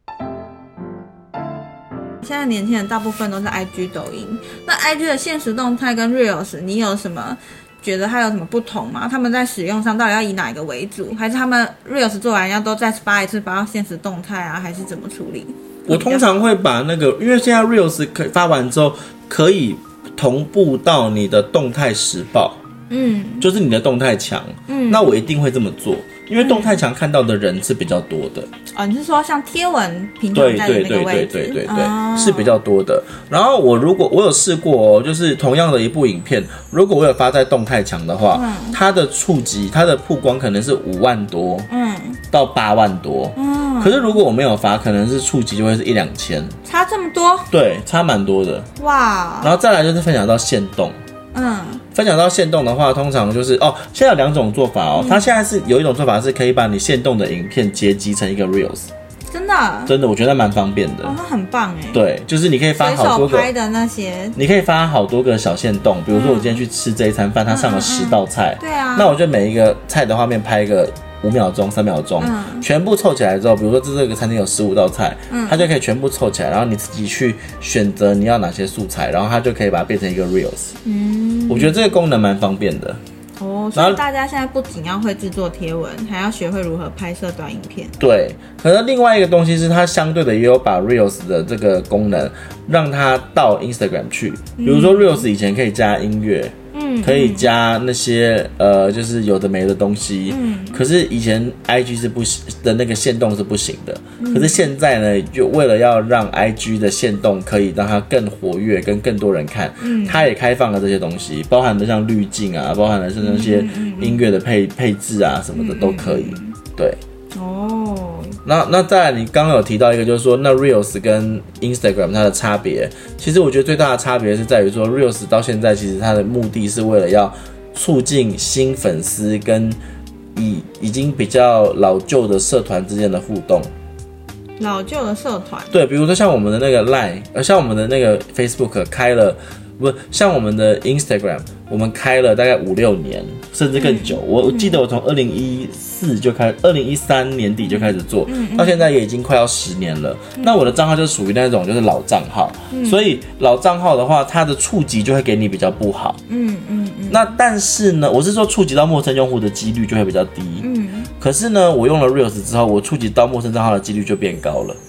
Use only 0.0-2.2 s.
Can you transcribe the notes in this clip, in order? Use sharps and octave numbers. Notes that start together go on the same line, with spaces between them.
A5
F1 F2 C3 E5 G5
G1 G2 F3
F2 D3 A3 E4 F5 A5
F2 C3 G3 D4 F4